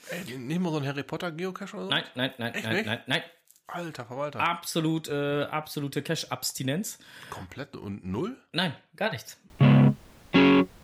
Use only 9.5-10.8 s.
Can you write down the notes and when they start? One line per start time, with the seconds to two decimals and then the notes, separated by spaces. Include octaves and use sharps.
9.61 C#3 G#3 B3
10.34 F#3 C#4 G#4